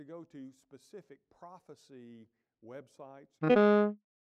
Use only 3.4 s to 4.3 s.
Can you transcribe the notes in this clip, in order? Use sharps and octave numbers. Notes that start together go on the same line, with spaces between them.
D#3
B3
G#3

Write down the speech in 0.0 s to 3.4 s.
to go to specific prophecy websites